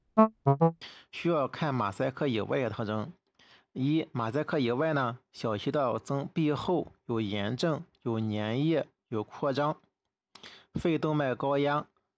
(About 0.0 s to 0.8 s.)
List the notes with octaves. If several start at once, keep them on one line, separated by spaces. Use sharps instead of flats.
A3
C#3
E3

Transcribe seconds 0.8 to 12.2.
需要看马赛克以外的特征。一马赛克以外呢，小气道增闭后有炎症、有粘液、有扩张，肺动脉高压，